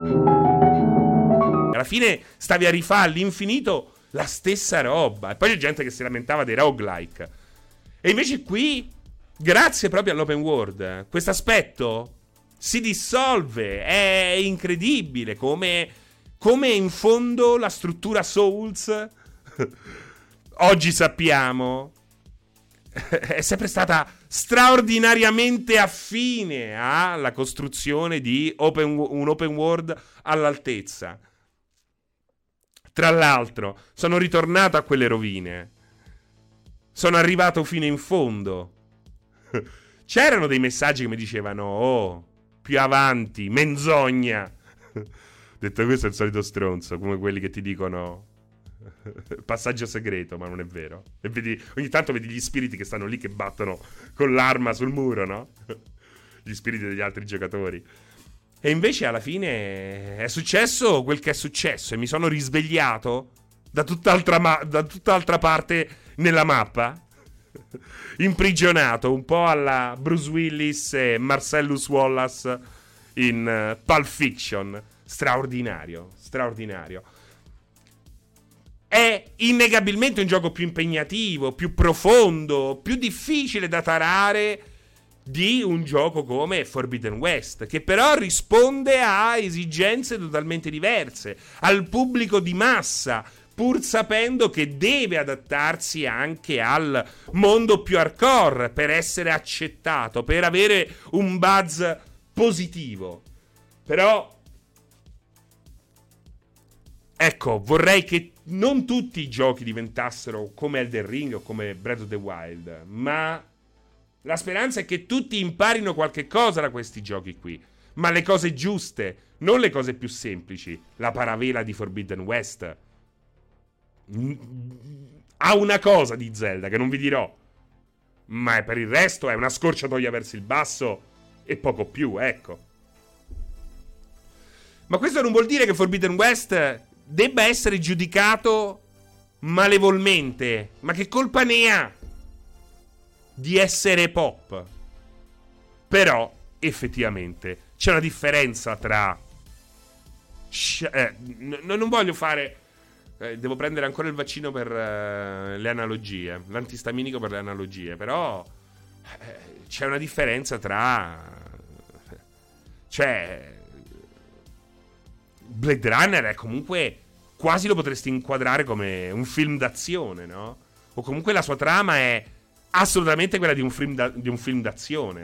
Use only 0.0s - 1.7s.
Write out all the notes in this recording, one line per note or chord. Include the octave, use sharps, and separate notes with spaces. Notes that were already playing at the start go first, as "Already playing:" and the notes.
Already playing: E2 E6
C3 D#3
E2 G#5
C3 D#3 F#5
E2 F#5
D#3 A3
E2
D#3 A3
D#2 E5
C#6
D#3 F#3
D#6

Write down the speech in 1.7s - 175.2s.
Alla fine stavi a rifare all'infinito la stessa roba. E poi c'è gente che si lamentava dei roguelike. E invece qui, grazie proprio all'open world, questo aspetto si dissolve. È incredibile come, come in fondo la struttura Souls, oggi sappiamo, è sempre stata straordinariamente affine alla costruzione di open, un open world all'altezza. Tra l'altro, sono ritornato a quelle rovine. Sono arrivato fino in fondo. C'erano dei messaggi che mi dicevano: Oh, più avanti, menzogna. Detto questo è il solito stronzo, come quelli che ti dicono passaggio segreto, ma non è vero. E vedi, ogni tanto vedi gli spiriti che stanno lì che battono con l'arma sul muro, no? gli spiriti degli altri giocatori. E invece alla fine è successo quel che è successo e mi sono risvegliato da tutt'altra, ma- da tutt'altra parte nella mappa imprigionato un po' alla Bruce Willis e Marcellus Wallace in uh, Pulp Fiction. Straordinario, straordinario. È innegabilmente un gioco più impegnativo, più profondo, più difficile da tarare di un gioco come Forbidden West, che però risponde a esigenze totalmente diverse, al pubblico di massa, pur sapendo che deve adattarsi anche al mondo più hardcore per essere accettato, per avere un buzz positivo. Però ecco, vorrei che non tutti i giochi diventassero come Elden Ring o come Breath of the Wild, ma la speranza è che tutti imparino qualche cosa da questi giochi qui. Ma le cose giuste, non le cose più semplici. La paravela di Forbidden West ha una cosa di Zelda che non vi dirò. Ma per il resto è una scorciatoia verso il basso e poco più, ecco. Ma questo non vuol dire che Forbidden West debba essere giudicato malevolmente. Ma che colpa ne ha di essere pop? Però, effettivamente, c'è una differenza tra... Eh, n- non voglio fare eh, devo prendere ancora il vaccino per uh, le analogie, l'antistaminico per le analogie, però eh, c'è una differenza tra... Cioè... Blade Runner è comunque... Quasi lo potresti inquadrare come un film d'azione, no? O comunque la sua trama è assolutamente quella di un film, da, di un film d'azione.